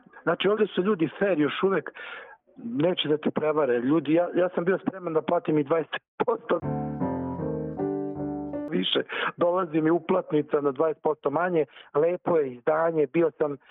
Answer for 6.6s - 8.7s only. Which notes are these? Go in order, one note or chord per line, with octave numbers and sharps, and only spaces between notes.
D2 D3 A3 C4
F1 F2 C3 F3
D#2 D#3 A3 C4
D3 G3 D4 G4
D2 D3 G3 D4
D4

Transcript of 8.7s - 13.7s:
više, dolazi mi uplatnica na 20% manje, lepo je izdanje, bio sam